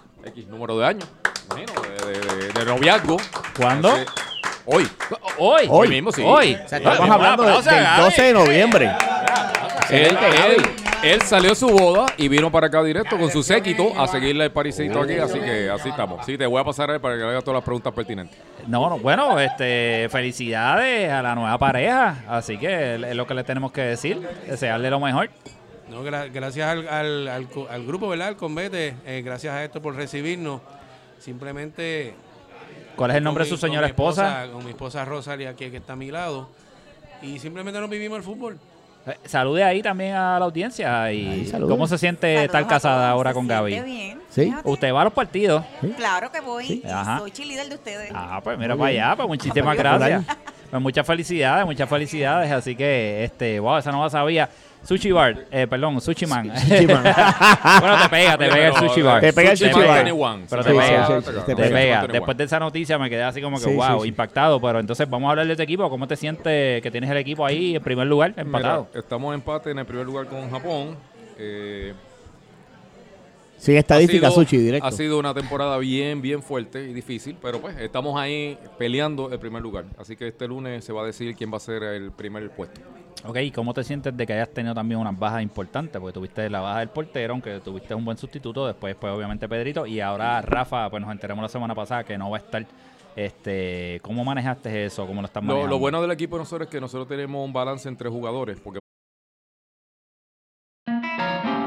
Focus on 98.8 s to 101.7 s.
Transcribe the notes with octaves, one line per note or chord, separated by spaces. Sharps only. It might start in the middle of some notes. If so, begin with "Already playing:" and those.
A#3
E4
D#2 F3 C#5 F5 A#5
A3 A#3 C4 C#4 G4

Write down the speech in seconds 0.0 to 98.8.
X número de años. Imagino, de, noviazgo. ¿Cuándo? Hoy. Hoy. Hoy mismo, sí. Hoy. O sea, estamos hablando del Gaby. 12 de noviembre. Él, él- él salió de su boda y vino para acá directo con su séquito a seguirle el parisito aquí, así que así estamos. Sí, te voy a pasar a él para que le haga todas las preguntas pertinentes. No, no, bueno, este, felicidades a la nueva pareja, así que es lo que le tenemos que decir, desearle lo mejor. No, gra- gracias al, al- al grupo, ¿verdad? Al convete. eh, gracias a esto por recibirnos. Simplemente. ¿Cuál es el nombre de su señora mi esposa? Con mi esposa Rosalia, aquí que está a mi lado. Y simplemente nos vivimos el fútbol. Eh, Salude ahí también a la audiencia y cómo se siente estar casada ahora con Gaby. bien. Sí. Usted va a los partidos. Claro que voy. Sí. Ajá. Soy cheerleader de ustedes. Ah, pues mira Muy para bien. allá, pues muchísimas gracias. Pues muchas felicidades, muchas felicidades. Así que, este, wow, esa no la sabía. Sushi Bar, eh, perdón, Sushi Man. Sushi Man. bueno, te pega, te pega el Sushi Bar. Te pega el Sushi Bar. Pero Sí, te sí, pega, sí, sí, te pega. Después de esa noticia me quedé así como que, Sí, wow, sí, sí. impactado. Pero entonces vamos a hablar de tu equipo. ¿Cómo te sientes que tienes el equipo ahí en primer lugar, empatado? Mira, estamos en empate en el primer lugar con Japón. Eh, Sin estadística, ha sido- Sushi, directo. Ha sido una temporada bien, bien fuerte y difícil, pero pues estamos ahí peleando el primer lugar. Así que este lunes se va a decidir quién va a ser el primer puesto. Ok, ¿y cómo te sientes de que hayas tenido también unas bajas importantes? Porque tuviste la baja del portero, aunque tuviste un buen sustituto, después pues obviamente Pedrito, y ahora Rafa, pues nos enteramos la semana pasada que no va a estar. Este, ¿Cómo manejaste eso? ¿Cómo lo estás Lo, manejando? lo bueno del equipo de nosotros es que nosotros tenemos un balance entre jugadores, porque